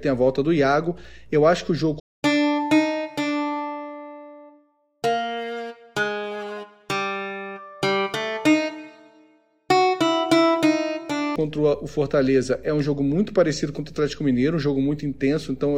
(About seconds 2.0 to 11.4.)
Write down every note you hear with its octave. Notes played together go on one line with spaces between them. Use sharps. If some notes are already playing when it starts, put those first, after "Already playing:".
D4
D#4
D4
A#3
G#3
G3
G3
A3
D#4
F#4
E4
E4
D#4
D4